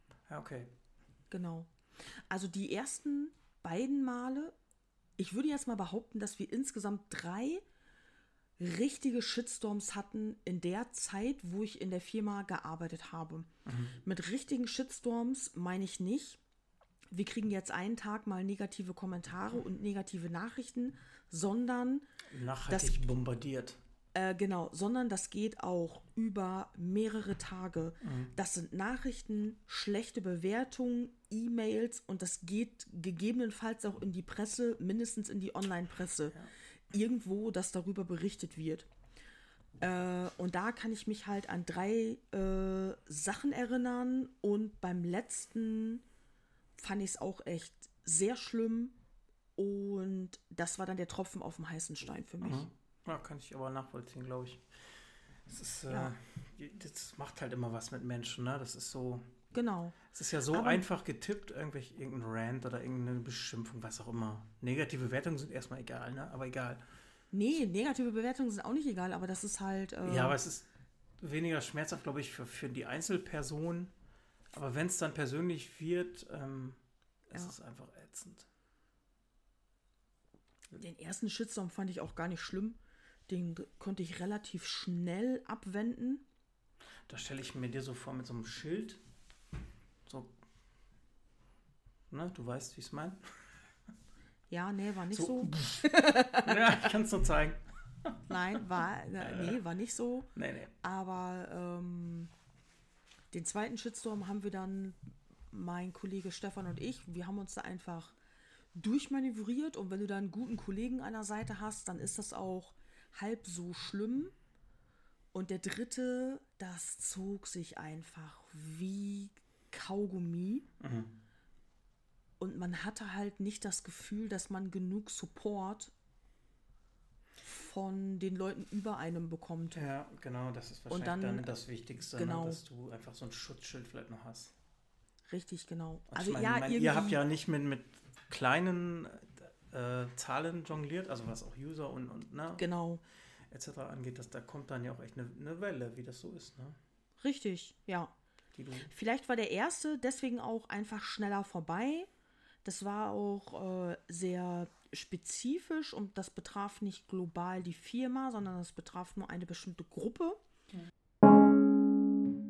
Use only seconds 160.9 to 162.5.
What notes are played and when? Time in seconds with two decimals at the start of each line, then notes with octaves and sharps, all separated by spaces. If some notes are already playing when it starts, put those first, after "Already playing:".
161.23 G#3 C#4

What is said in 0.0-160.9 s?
ja, okay. genau. Also die ersten beiden Male, ich würde jetzt mal behaupten, dass wir insgesamt drei richtige Shitstorms hatten in der Zeit, wo ich in der Firma gearbeitet habe. Mit richtigen Shitstorms meine ich nicht, wir kriegen jetzt einen Tag mal negative Kommentare und negative Nachrichten, sondern Nachhaltig bombardiert. äh, genau, sondern das geht auch über mehrere Tage. Das sind Nachrichten, schlechte Bewertungen, E-Mails und das geht gegebenenfalls auch in die Presse, mindestens in die Online-Presse. Irgendwo, dass darüber berichtet wird. Äh, und da kann ich mich halt an drei äh, Sachen erinnern und beim letzten fand ich es auch echt sehr schlimm und das war dann der Tropfen auf dem heißen Stein für mich. Ja, kann ich aber nachvollziehen, glaube ich. Das ist, äh, Ja. das macht halt immer was mit Menschen, ne? Das ist so, Genau. es ist ja so Aber- einfach getippt, irgendwelche, irgendein Rant oder irgendeine Beschimpfung, was auch immer. Negative Wertungen sind erstmal egal, ne? Aber egal. Nee, negative Bewertungen sind auch nicht egal, aber das ist halt. Äh, Ja, aber es ist weniger schmerzhaft, glaube ich, für, für die Einzelperson. Aber wenn es dann persönlich wird, ähm, ist Ja. es einfach ätzend. den ersten Shitstorm fand ich auch gar nicht schlimm. Den konnte ich relativ schnell abwenden. Da stelle ich mir dir so vor mit so einem Schild. So. Ne, du weißt, wie ich es meine. Ja, nee, war nicht So. so. ja, ich kann es nur zeigen. Nein, war, äh, nee, war nicht so. Nee, nee. Aber ähm, den zweiten Shitstorm haben wir dann mein Kollege Stefan und ich, wir haben uns da einfach durchmanövriert und wenn du da einen guten Kollegen an der Seite hast, dann ist das auch halb so schlimm. Und der dritte, das zog sich einfach wie Kaugummi. Und man hatte halt nicht das Gefühl, dass man genug Support von den Leuten über einem bekommt. Ja, genau, das ist wahrscheinlich dann, dann, das Wichtigste, genau. ne, dass du einfach so ein Schutzschild vielleicht noch hast. Richtig, genau. Also Also ich meine, ja, meine, ihr habt ja nicht mit, mit kleinen äh, Zahlen jongliert, also was auch User und, und ne, genau. etc. angeht, dass da kommt dann ja auch echt eine, eine Welle, wie das so ist, ne? Richtig, ja. Vielleicht war der erste deswegen auch einfach schneller vorbei. Das war auch äh, sehr spezifisch und das betraf nicht global die Firma, sondern das betraf nur eine bestimmte Gruppe,